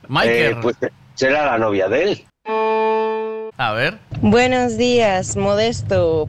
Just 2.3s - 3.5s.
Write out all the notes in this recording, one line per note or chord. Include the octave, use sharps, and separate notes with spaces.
A3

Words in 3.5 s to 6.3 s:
A ver. Buenos días, Modesto.